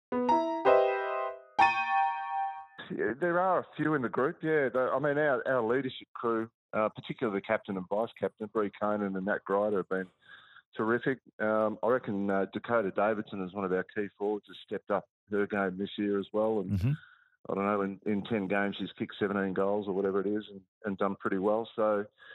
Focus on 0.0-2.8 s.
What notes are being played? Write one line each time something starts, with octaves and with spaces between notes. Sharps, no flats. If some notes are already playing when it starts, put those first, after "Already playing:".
B3
E4 A#5
G4 B4 C5 D#5 E5
G5 A#5 C#6 A6 D#7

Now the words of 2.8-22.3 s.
yeah, there are a few in the group. Yeah, I mean our our leadership crew, uh, particularly the captain and vice captain, Bree Koenen and Nat Grider, have been terrific. Um, I reckon uh, Dakota Davidson is one of our key forwards has stepped up her game this year as well. And mm-hmm. I don't know, in, in 10 games, she's kicked 17 goals or whatever it is and, and done pretty well. So,